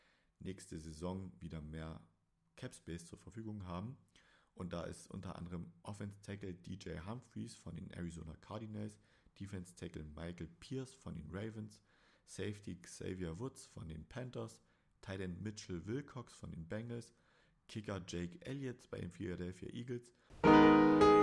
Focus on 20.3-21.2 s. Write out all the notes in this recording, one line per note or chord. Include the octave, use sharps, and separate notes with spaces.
D#3 G#3 B3 D#4 A#4
B4
A#4
G#4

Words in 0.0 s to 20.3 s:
nächste Saison wieder mehr Cap Space zur Verfügung haben. Und da ist unter anderem Offense Tackle DJ Humphreys von den Arizona Cardinals, Defense Tackle Michael Pierce von den Ravens, Safety Xavier Woods von den Panthers, Tight Mitchell Wilcox von den Bengals, Kicker Jake Elliott bei den Philadelphia Eagles